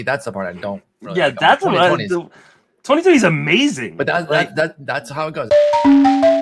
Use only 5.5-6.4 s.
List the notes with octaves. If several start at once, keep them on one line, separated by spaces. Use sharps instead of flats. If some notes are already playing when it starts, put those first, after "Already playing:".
D5
A#5
C#4
G5
E5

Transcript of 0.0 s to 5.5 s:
That's the part I don't. Really yeah, like. that's what 2020 is- 2020 is amazing. but that, Like, that, that that's how it goes.